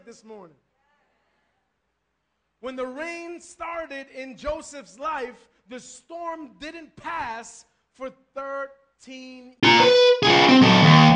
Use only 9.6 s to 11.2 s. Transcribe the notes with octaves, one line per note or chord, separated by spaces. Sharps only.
F4 A#5
B4
F4 G#4
C4
F#3 A4
D#2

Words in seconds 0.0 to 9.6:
this morning? When the rain started in Joseph's life, the storm didn't pass for 13